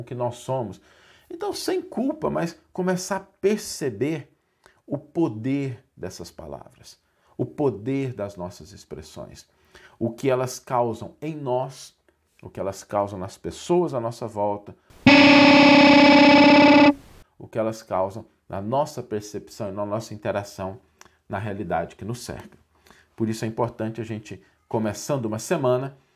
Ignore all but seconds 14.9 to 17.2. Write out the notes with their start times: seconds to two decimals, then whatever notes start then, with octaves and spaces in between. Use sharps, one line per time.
15.07 C#4 D4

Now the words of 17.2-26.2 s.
o que elas causam na nossa percepção e na nossa interação na realidade que nos cerca. Por isso é importante a gente, começando uma semana,